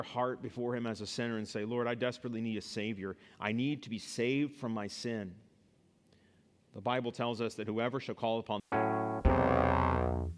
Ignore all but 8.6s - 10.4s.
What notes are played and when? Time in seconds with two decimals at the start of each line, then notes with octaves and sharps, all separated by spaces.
8.72 A2 F#3 C#4
9.25 B1 E2 C3 G#3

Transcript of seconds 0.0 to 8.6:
heart before Him as a sinner and say, Lord, I desperately need a Savior. I need to be saved from my sin. The Bible tells us that whoever shall call upon